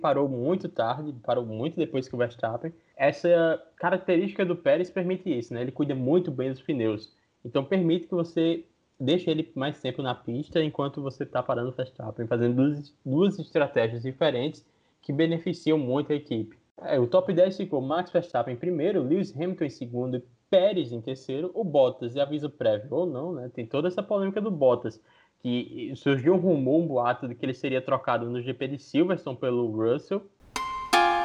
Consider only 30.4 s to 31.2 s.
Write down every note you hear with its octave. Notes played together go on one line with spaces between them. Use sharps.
C6
F4 G5 G#5 D6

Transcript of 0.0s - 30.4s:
parou muito tarde, parou muito depois que o Verstappen. Essa característica do Pérez permite isso, né? Ele cuida muito bem dos pneus. Então permite que você deixe ele mais tempo na pista enquanto você está parando o Verstappen, fazendo duas, duas estratégias diferentes que beneficiam muito a equipe. É, o top 10 ficou Max Verstappen em primeiro, Lewis Hamilton em segundo, Pérez em terceiro, o Bottas e aviso prévio ou não, né? Tem toda essa polêmica do Bottas, que surgiu um rumor, um boato de que ele seria trocado no GP de Silverstone pelo Russell.